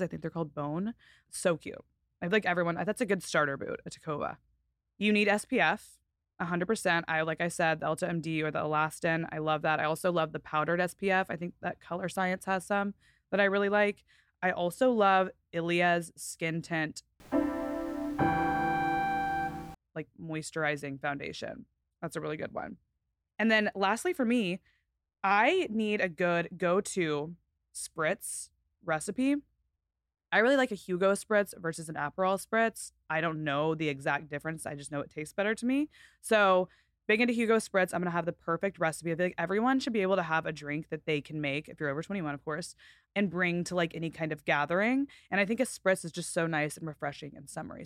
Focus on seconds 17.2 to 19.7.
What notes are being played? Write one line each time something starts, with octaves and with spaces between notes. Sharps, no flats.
C4 D4 E4
D2 E3 G5